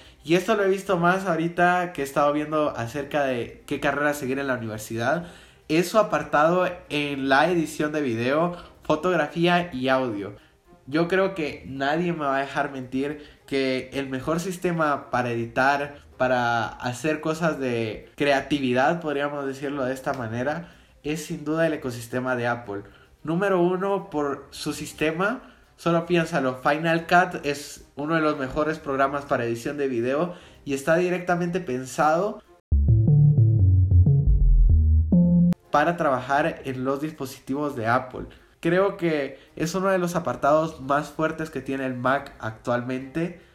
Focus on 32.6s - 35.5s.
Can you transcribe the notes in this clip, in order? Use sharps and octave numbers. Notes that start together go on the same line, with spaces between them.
C#2
A2
D3
A2
F#2
F2
C#3
G#1
E1
D#2
F3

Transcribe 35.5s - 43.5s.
para trabajar en los dispositivos de Apple. Creo que es uno de los apartados más fuertes que tiene el Mac actualmente.